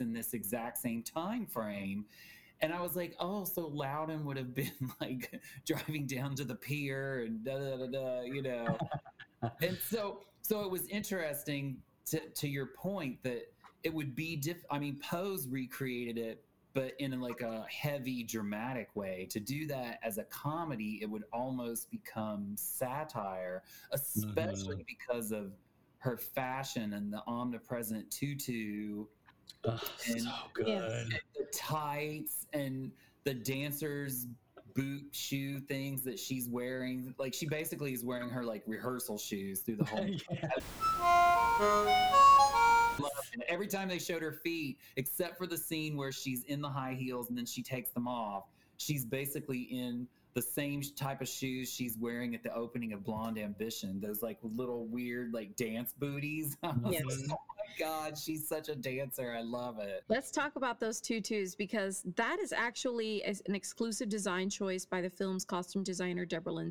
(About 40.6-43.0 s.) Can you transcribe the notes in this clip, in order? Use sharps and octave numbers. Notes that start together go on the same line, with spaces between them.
E6
F4
A#4
G#3
F#5
C#5
G#5
A#4